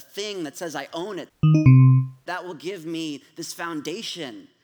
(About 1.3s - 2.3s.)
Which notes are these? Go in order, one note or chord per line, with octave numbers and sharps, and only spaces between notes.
D#3
D#4
C3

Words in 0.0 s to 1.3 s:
thing that says I own it.